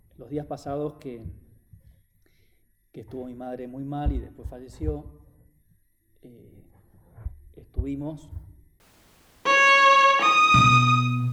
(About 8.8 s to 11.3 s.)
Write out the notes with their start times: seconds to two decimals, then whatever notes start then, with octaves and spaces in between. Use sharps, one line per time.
9.46 C#5
10.21 D#6
10.54 B2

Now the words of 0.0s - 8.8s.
los días pasados que, que, estuvo mi madre muy mal y después falleció, eh, estuvimos